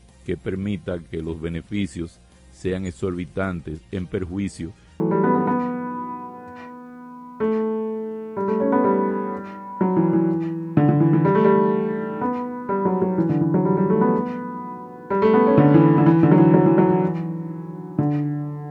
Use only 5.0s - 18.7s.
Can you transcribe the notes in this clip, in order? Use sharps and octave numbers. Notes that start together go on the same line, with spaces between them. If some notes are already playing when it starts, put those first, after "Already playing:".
Already playing: E3 F#3 A3
G3
B3
B3
B3
A3
G3
A3
C#4
B3
G3
F#3
E3
E3
D3
D3
E3
E3
G3
A3
G3
B3
G3
F#3
F#3
E3
D3
E3
F#3
G3
G3
A3
B3
G3
A3
B3
C#4
D3
E3
D3
E3
D3
F#3
E3
F#3
E3
F#3
E3
D3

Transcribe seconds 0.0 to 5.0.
que permita que los beneficios sean exorbitantes en perjuicio